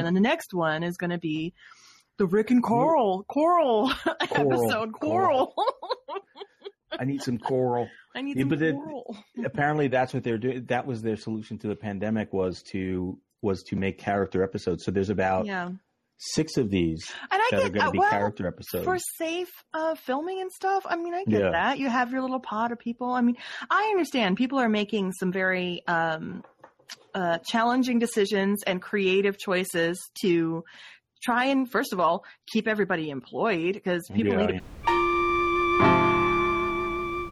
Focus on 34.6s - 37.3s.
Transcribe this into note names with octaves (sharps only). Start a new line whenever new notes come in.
F4 A#5 D6
G#2 C3 F3